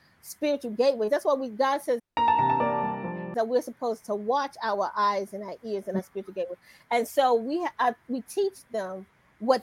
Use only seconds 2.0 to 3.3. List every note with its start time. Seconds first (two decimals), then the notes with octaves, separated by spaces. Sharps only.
2.17 A#3 A#5
2.28 A5
2.39 C3 A#5
2.50 A5
2.60 A#3 D5
2.82 G3
3.04 F3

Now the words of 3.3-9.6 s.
that we're supposed to watch our eyes and our ears and our spiritual gateway. And so we uh, we teach them what